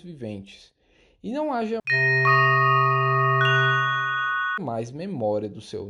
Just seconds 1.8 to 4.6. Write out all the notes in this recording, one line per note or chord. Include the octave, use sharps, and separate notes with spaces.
C3 A#6 D#7
C#6 D#6 A#6
F#6 F7